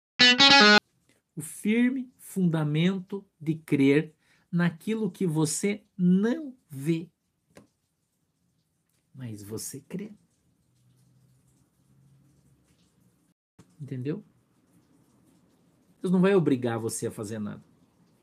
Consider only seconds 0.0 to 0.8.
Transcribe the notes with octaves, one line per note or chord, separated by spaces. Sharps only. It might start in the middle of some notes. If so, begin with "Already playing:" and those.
B3
C#4
C#4
G#3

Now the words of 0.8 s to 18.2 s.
O firme fundamento de crer naquilo que você não vê. Mas você crê. Entendeu? Deus não vai obrigar você a fazer nada.